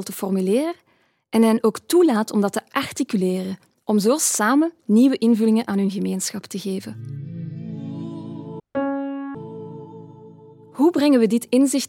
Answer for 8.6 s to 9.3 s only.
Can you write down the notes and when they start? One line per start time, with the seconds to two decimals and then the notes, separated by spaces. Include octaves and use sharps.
8.75 C#4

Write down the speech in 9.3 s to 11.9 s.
Hoe brengen we dit inzicht